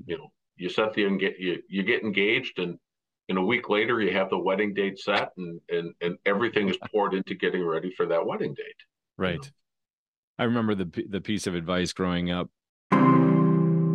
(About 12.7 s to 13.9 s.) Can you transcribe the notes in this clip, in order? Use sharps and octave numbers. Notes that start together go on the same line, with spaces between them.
C#3 E3 G3 C4 C6